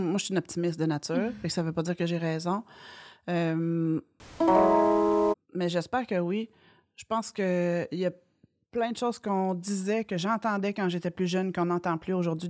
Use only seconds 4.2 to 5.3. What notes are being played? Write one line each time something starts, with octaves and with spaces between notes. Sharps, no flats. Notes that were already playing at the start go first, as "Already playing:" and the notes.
E4
F#3
G#3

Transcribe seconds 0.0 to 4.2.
Moi, je suis une optimiste de nature. et ça veut pas dire que j'ai raison. Euh,